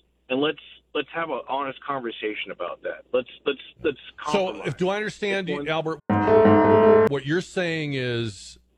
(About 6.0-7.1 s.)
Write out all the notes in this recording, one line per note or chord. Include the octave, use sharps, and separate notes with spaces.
G#2
A3
G#2
A3
A3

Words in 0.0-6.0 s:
And let's let's have an honest conversation about that. Let's let's let's. Compromise. So, if do I understand you, Albert?